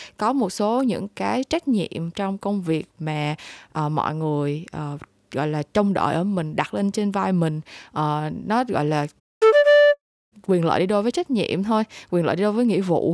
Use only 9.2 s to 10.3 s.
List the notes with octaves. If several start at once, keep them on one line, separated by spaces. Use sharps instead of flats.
A4
D5
D5